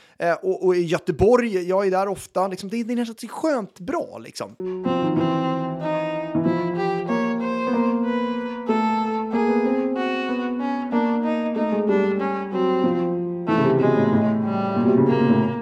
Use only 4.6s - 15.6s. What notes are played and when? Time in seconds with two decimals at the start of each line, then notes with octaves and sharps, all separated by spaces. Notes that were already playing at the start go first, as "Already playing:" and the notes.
Already playing: F#3
4.85 F3 C4
5.02 D#3
5.16 E3 C4
5.81 D#4
6.35 E3
6.45 F3 E4
6.77 G4
7.09 A#3 C#5
7.41 C5
7.67 B3
7.73 A#3
8.05 B4
8.68 A3 A4
9.32 A#3 G#4
9.48 B3
9.65 C4
9.97 F#4
10.29 B3
10.60 C#4
10.92 A#3 D4
11.24 D#4
11.56 A3 D#4
11.72 G#3
11.89 G3 D4
12.20 C#4
12.52 F#3 C4
12.84 F3
13.48 E3 A3
13.58 C#3
13.63 C3
13.79 B2 G#3
13.97 A2
14.13 A2
14.44 G3
14.76 A#2
14.82 B2
14.87 C3
14.98 C#3
15.07 B2 A#3
15.18 A#2
15.29 A2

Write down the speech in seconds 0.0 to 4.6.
eh, och, och, i Göteborg, jag är där ofta, liksom, det, det är nästan skönt bra. Liksom.